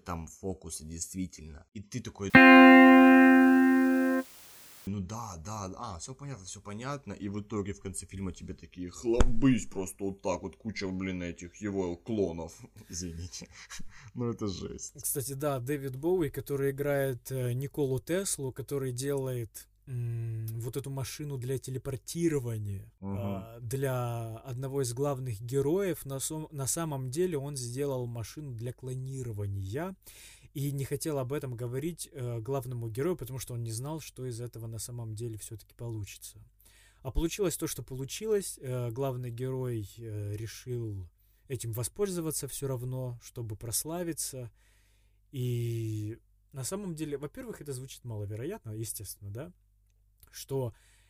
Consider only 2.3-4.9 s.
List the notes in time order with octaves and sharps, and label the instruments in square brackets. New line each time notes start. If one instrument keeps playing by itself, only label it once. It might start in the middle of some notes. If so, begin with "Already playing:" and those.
[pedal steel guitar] C4 F4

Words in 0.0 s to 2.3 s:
там фокусы действительно. И ты такой,